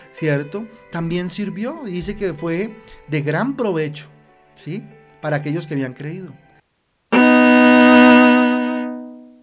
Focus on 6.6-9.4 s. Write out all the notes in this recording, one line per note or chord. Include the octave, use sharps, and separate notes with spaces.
B3 D#4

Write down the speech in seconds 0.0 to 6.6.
¿cierto? También sirvió. Dice que fue de gran provecho, ¿sí? Para aquellos que habían creído.